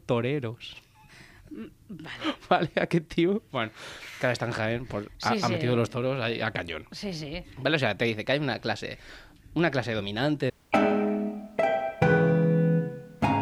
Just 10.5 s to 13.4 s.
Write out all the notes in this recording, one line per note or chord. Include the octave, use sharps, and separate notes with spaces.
G#3 B3 D#4 D5 E5 G5
E5 G5
C#3 E3 G#3 B3 B4 G5
G#2 C#3 F5 G#5 A#5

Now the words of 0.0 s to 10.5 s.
toreros. Vale. Vale, aquest tío, bueno, cada vez está en Jaén, pues, ha, Sí, ha sí. metido los toros ahí a cañón. Sí, sí. ¿Vale? O sea, te dice que hay una clase, una clase dominante